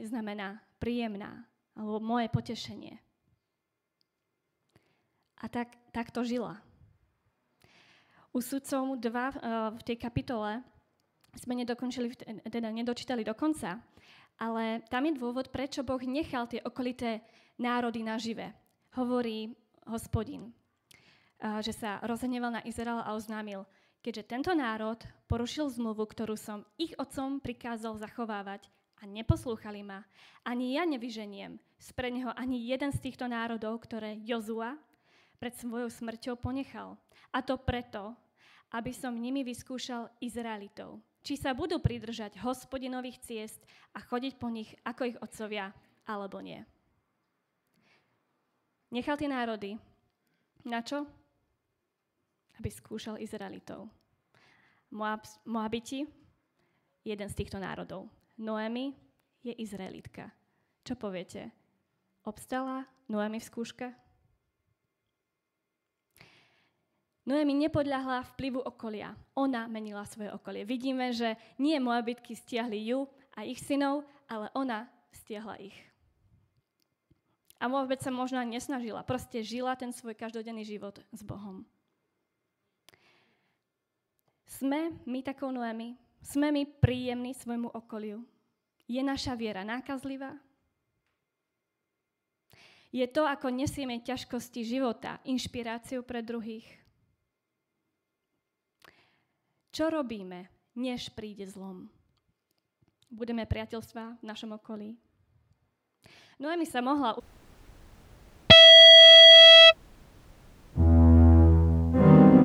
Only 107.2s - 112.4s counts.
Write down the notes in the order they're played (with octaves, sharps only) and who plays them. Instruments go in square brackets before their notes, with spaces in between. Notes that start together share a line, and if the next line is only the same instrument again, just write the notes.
[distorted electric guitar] E5
[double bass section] E2
D#3 F#3 G3 B3 C4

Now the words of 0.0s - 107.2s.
znamená príjemná, alebo moje potešenie. A tak, tak to žila. U sudcov 2 eh, v tej kapitole sme nedokončili, teda nedočítali do konca, ale tam je dôvod, prečo Boh nechal tie okolité národy nažive. Hovorí hospodin, eh, že sa rozhneval na Izrael a oznámil, keďže tento národ porušil zmluvu, ktorú som ich otcom prikázal zachovávať a neposlúchali ma, ani ja nevyženiem spred neho ani jeden z týchto národov, ktoré Jozua pred svojou smrťou ponechal. A to preto, aby som nimi vyskúšal Izraelitov, či sa budú pridržať hospodinových ciest a chodiť po nich ako ich otcovia, alebo nie. Nechal tie národy. Na čo? Aby skúšal Izraelitov. Moab, Moabiti, jeden z týchto národov. Noemi je Izraelitka. Čo poviete? Obstala Noemi v skúške? Noemi nepodľahla vplyvu okolia. Ona menila svoje okolie. Vidíme, že nie Moabitky stiahli ju a ich synov, ale ona stiahla ich. A vôbec sa možno ani nesnažila. Proste žila ten svoj každodenný život s Bohom. Sme my takou Noemi? Sme my príjemní svojmu okoliu? Je naša viera nákazlivá? Je to, ako nesieme ťažkosti života, inšpiráciu pre druhých? Čo robíme, než príde zlom? Budeme priateľstva v našom okolí? Noemi sa mohla